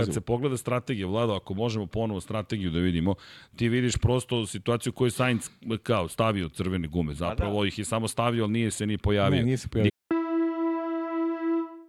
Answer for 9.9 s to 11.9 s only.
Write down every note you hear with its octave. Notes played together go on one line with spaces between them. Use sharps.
E4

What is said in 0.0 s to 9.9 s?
Kad se pogleda strategija, Vlado, ako možemo ponovo strategiju da vidimo, ti vidiš prosto situaciju koju Sainz kao stavio crvene gume. Zapravo da. ih je samo stavio, ali nije se ni pojavio. Ne, nije se pojavio.